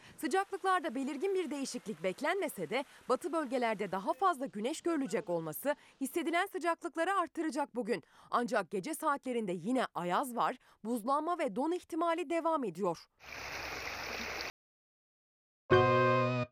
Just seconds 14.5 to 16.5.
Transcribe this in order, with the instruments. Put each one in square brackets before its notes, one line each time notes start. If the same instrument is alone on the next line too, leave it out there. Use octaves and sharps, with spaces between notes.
[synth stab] G#1 F#4 G6 [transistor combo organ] B2 D#5 [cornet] C5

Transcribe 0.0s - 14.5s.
Sıcaklıklarda belirgin bir değişiklik beklenmese de batı bölgelerde daha fazla güneş görülecek olması hissedilen sıcaklıkları artıracak bugün. Ancak gece saatlerinde yine ayaz var, buzlanma ve don ihtimali devam ediyor.